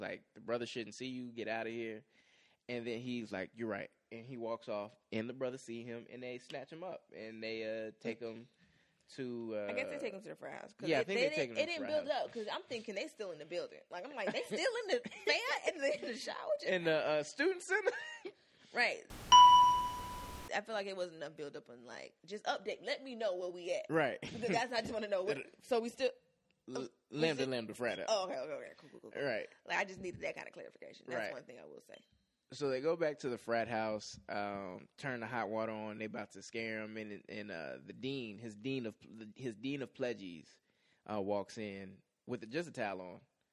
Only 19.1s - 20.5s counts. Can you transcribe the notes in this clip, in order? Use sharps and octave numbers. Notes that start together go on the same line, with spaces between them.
B5